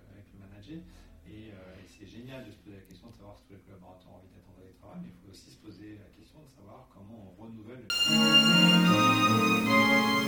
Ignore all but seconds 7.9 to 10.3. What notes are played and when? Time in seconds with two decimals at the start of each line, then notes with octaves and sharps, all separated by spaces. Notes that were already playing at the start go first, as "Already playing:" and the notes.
Already playing: F6
8.06 D#3 A3 C#4
8.46 F3 A#3 D#4
8.86 A2 F#3 C4 D#4 D#6
9.26 A#2 F#3 A3
9.66 C#3 A3 C#4 C6